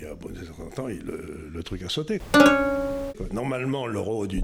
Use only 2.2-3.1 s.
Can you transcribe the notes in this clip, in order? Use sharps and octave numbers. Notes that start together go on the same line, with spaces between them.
D4
C#4
C#5